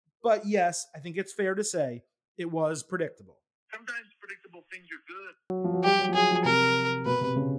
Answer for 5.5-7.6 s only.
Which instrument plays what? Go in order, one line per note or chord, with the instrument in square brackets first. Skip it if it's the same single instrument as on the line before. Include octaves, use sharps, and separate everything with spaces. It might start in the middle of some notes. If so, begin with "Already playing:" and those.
Already playing: [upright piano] F#3
F3
F#3
[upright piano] G3 [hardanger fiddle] G4
[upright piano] F#3
F3
[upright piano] F#3 [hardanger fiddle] G#4
[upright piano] F3
[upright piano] C3 [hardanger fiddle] A#4
[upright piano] B2 [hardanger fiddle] B4
[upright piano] C3
C#3